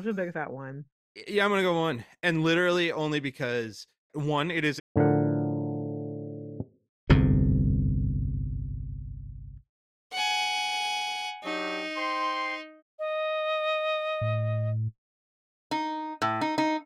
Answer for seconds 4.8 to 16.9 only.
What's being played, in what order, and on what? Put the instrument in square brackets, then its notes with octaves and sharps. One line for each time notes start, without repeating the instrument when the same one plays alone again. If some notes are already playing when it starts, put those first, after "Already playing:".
[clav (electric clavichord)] A2 D3 F3 A#4 F#5
[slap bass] G1 C2 F2 G#2
[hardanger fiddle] F#5 G#5
[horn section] F#3 D4 G4 [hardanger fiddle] D#4
[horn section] C5 G5 C6
[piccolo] D#5
[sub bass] A2
[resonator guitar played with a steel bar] D#4
A2
D#4
D#4